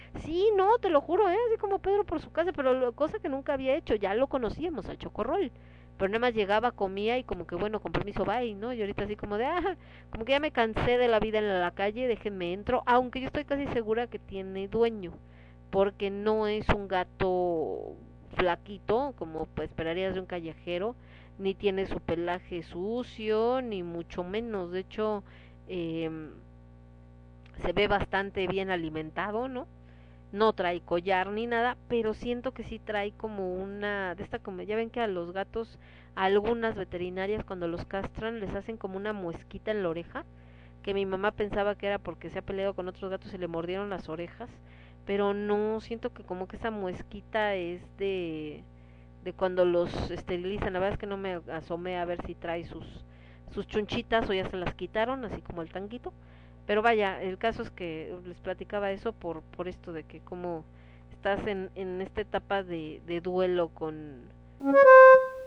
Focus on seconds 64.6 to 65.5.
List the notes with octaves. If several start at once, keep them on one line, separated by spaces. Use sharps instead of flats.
C#4
C#5
C5